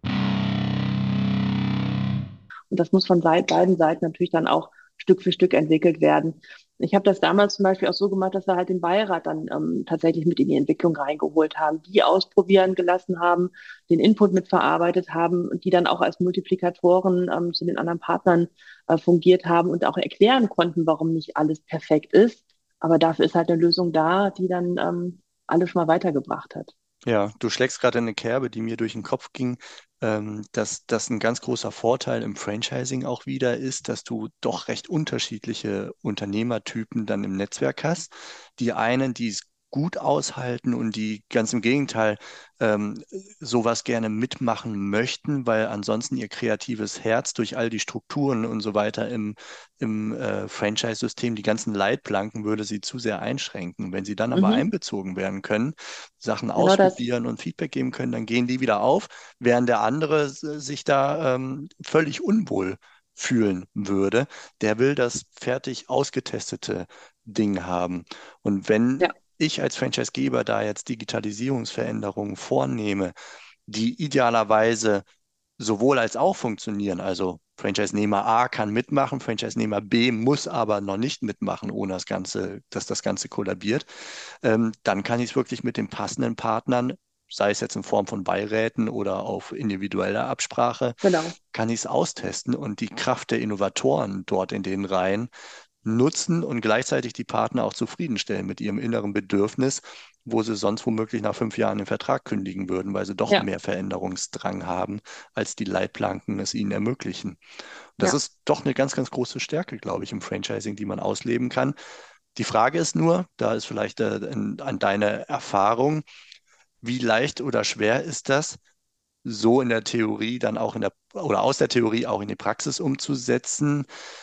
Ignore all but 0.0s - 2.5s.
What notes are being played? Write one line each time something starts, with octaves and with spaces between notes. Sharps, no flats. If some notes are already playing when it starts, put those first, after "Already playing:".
G2 C3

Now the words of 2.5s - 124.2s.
Und das muss von beiden Seiten natürlich dann auch Stück für Stück entwickelt werden. Ich habe das damals zum Beispiel auch so gemacht, dass wir halt den Beirat dann ähm, tatsächlich mit in die Entwicklung reingeholt haben, die ausprobieren gelassen haben, den Input mitverarbeitet haben und die dann auch als Multiplikatoren ähm, zu den anderen Partnern äh, fungiert haben und auch erklären konnten, warum nicht alles perfekt ist. Aber dafür ist halt eine Lösung da, die dann ähm, alle schon mal weitergebracht hat. Ja, du schlägst gerade eine Kerbe, die mir durch den Kopf ging, ähm, dass das ein ganz großer Vorteil im Franchising auch wieder ist, dass du doch recht unterschiedliche Unternehmertypen dann im Netzwerk hast. Die einen, die es gut aushalten und die ganz im Gegenteil ähm, sowas gerne mitmachen möchten, weil ansonsten ihr kreatives Herz durch all die Strukturen und so weiter im, im äh, Franchise-System, die ganzen Leitplanken würde sie zu sehr einschränken. Wenn sie dann aber Mhm. einbezogen werden können, Sachen Genau das. ausprobieren und Feedback geben können, dann gehen die wieder auf, während der andere sich da ähm, völlig unwohl fühlen würde. Der will das fertig ausgetestete Ding haben. Und wenn Ja, ich als Franchisegeber da jetzt Digitalisierungsveränderungen vornehme, die idealerweise sowohl als auch funktionieren. Also Franchise-Nehmer A kann mitmachen, Franchise-Nehmer B muss aber noch nicht mitmachen, ohne das Ganze, dass das Ganze kollabiert. Ähm, dann kann ich es wirklich mit den passenden Partnern, sei es jetzt in Form von Beiräten oder auf individueller Absprache, genau. kann ich es austesten und die Kraft der Innovatoren dort in den Reihen nutzen und gleichzeitig die Partner auch zufriedenstellen mit ihrem inneren Bedürfnis, wo sie sonst womöglich nach fünf Jahren den Vertrag kündigen würden, weil sie doch Ja, mehr Veränderungsdrang haben, als die Leitplanken es ihnen ermöglichen. Das ja, ist doch eine ganz, ganz große Stärke, glaube ich, im Franchising, die man ausleben kann. Die Frage ist nur, da ist vielleicht äh, in, an deine Erfahrung, wie leicht oder schwer ist das, so in der Theorie dann auch in der oder aus der Theorie auch in die Praxis umzusetzen